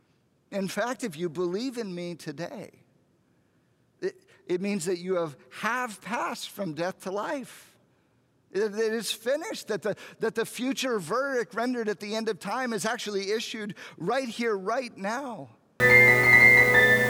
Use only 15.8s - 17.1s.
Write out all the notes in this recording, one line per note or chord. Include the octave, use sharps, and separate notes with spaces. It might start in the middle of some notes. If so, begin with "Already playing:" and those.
Already playing: B2 A6 B6
C7
B6
C7
B6
C7
B6
A6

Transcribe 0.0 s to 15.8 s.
In fact, if you believe in me today, it, it means that you have, have passed from death to life. It, it is finished, that the, that the future verdict rendered at the end of time is actually issued right here, right now,